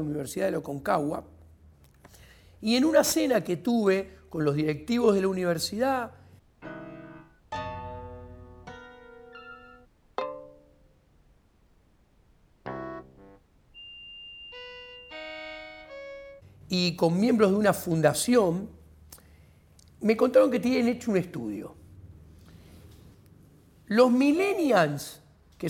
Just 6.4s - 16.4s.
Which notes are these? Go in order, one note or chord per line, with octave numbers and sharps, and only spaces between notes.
C2 D#3 E4 D#5 F#6
G1 F2 B2 B3 D#5 A5
B3 A#4
E6 F6 A6
D3 C5
C2 E4 F#4
G2
F7
B4
D#4 F#5
C#5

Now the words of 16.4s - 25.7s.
y con miembros de una fundación, me contaron que tienen hecho un estudio. Los millennials, que